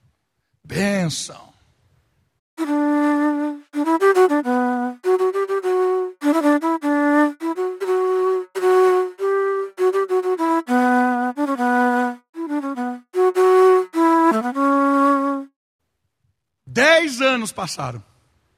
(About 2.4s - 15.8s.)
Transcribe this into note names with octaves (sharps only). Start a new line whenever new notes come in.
E4
D4
D4
E4
G4
F#4
D4
B3
F#4
F#4
G4
G4
F#4
D4
E4
D4
E4
D4
E4
F#4
G4
F#4
G4
F#4
G4
F#4
G4
F#4
F#4
E4
B3
D4
C#4
B3
E4
D4
C#4
B3
F#4
F#4
E4
A3
B3
C#4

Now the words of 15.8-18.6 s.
Dez anos passaram.